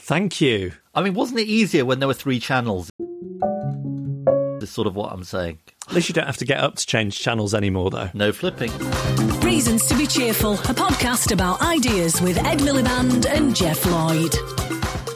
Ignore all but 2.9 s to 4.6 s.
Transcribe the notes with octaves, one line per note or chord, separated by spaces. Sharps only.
F4
F#3
G#3 D5 F#5
C#3
C#4
C#3
C#4 C#5